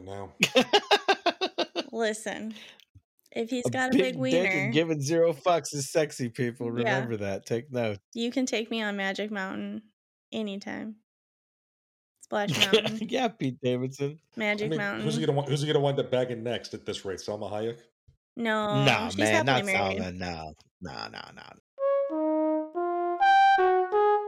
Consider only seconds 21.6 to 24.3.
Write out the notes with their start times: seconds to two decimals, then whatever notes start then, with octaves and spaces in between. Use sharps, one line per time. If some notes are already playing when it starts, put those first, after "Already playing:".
21.80 C#5
22.11 D#4
22.76 F4
23.21 G5
23.58 F#4
23.93 G#4